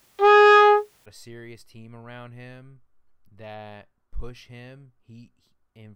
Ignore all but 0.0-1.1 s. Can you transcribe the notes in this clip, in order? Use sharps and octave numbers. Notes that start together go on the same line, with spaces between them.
G#4